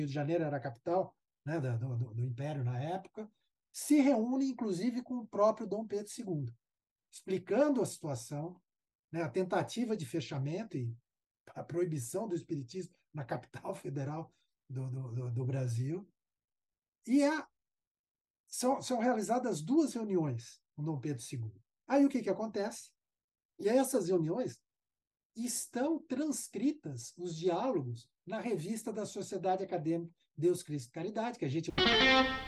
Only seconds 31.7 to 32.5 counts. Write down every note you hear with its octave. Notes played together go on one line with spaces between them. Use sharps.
F#4
A#3
A4
C4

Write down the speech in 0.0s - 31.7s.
Rio de Janeiro era a capital né, do, do, do Império na época, se reúnem inclusive com o próprio Dom Pedro II, explicando a situação, né, a tentativa de fechamento e a proibição do espiritismo na capital federal do, do, do Brasil. E a, são, são realizadas duas reuniões com Dom Pedro II. Aí o que, que acontece? E essas reuniões estão transcritas, os diálogos, na revista da Sociedade Acadêmica Deus, Cristo Caridade, que a gente